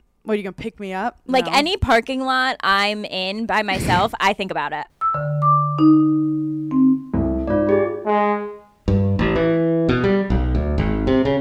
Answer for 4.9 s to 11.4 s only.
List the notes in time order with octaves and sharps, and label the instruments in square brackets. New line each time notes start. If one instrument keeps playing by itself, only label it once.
[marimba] E6
D3
D6
D#4
C4
[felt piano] C2 [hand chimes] A4
[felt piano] G#2 [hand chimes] F4 D5
[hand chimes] F4 G4 G#4
[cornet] G#3
[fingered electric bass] G2
A1
E3
B2
G3
B1
D2
G#1
C3
C#3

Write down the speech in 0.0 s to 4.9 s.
what are you going to pick me up? Like No. any parking lot I'm in by myself, I think about it.